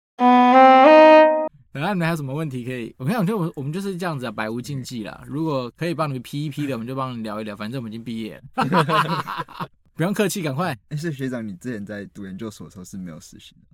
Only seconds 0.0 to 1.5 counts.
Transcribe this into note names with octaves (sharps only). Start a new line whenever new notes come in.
B3
C4
D#4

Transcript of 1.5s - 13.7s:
等下你们还有什么问题可以？我跟你讲，我们我们就是这样子啊，百无禁忌啦。如果可以帮你们批一批的，我们就帮你聊一聊。反正我们已经毕业了， 不用客气，赶快。但是学长，你之前在读研究所的时候是没有实习的？